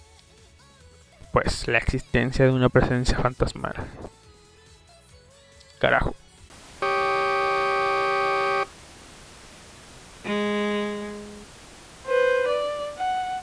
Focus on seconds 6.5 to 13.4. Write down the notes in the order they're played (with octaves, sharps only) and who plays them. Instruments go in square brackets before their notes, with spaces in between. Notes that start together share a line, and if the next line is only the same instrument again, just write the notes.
[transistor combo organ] G4 C#5 D6 D#6
[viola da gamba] G#3
[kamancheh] B4 C5
D5
F#5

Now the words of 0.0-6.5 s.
pues la existencia de una presencia fantasmal. Carajo,